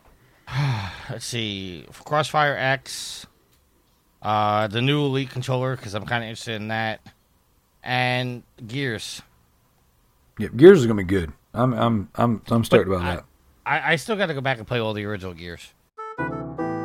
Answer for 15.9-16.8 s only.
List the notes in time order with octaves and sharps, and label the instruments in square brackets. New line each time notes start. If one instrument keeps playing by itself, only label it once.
[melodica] A4
[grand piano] D2 C3 E3 [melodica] B4
[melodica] A4
[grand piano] A2 E3 B3 [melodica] G4